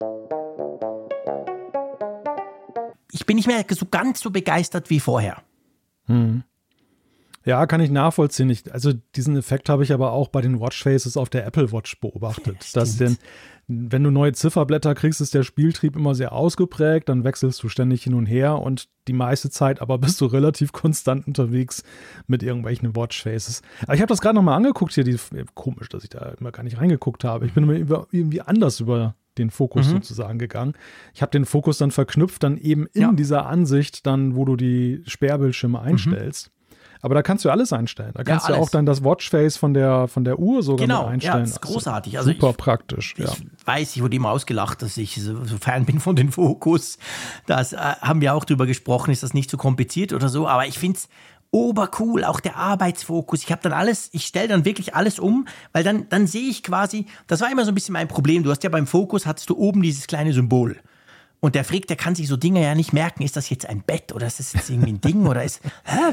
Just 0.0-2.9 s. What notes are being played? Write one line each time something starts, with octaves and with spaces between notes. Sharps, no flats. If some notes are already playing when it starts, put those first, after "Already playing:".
A2
D#3
D2
A2
C#5
C#2
F#4
C#4
G#3
D4
G4
A#3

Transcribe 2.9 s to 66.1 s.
ich bin nicht mehr so ganz so begeistert wie vorher. Ja, kann ich nachvollziehen. Ich, also diesen Effekt habe ich aber auch bei den Watchfaces auf der Apple Watch beobachtet. dass denn, wenn du neue Zifferblätter kriegst, ist der Spieltrieb immer sehr ausgeprägt, dann wechselst du ständig hin und her und die meiste Zeit aber bist du relativ konstant unterwegs mit irgendwelchen Watchfaces. Aber ich habe das gerade nochmal angeguckt hier, die, komisch, dass ich da immer gar nicht reingeguckt habe. Ich bin immer irgendwie anders über den Fokus Mhm. sozusagen gegangen. Ich habe den Fokus dann verknüpft, dann eben in Ja. dieser Ansicht, dann, wo du die Sperrbildschirme einstellst. Aber da kannst du alles einstellen. Da kannst du alles. auch dann das Watchface von der, von der Uhr sogar Genau, mit ja, einstellen. ist großartig. Also super ich- praktisch. Ja. Ich weiß, ich wurde immer ausgelacht, dass ich so, Fan bin von den Fokus. Das äh, haben wir auch drüber gesprochen, ist das nicht so kompliziert oder so, aber ich finde es obercool, auch der Arbeitsfokus. Ich habe dann alles, ich stelle dann wirklich alles um, weil dann, dann sehe ich quasi, das war immer so ein bisschen mein Problem. Du hast ja beim Fokus, hattest du oben dieses kleine Symbol. Und der Frick, der kann sich so Dinge ja nicht merken. Ist das jetzt ein Bett oder ist das jetzt irgendwie ein Ding oder ist, hä,